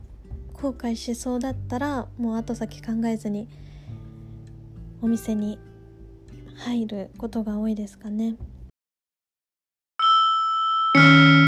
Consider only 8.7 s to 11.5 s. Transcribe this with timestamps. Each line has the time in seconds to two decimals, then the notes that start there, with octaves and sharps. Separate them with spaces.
9.99 E6 G7
10.95 D#3 C#4 F6 B6 C#7